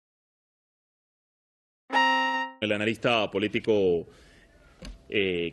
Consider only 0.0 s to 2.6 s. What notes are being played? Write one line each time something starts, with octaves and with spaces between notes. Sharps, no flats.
C4 A#5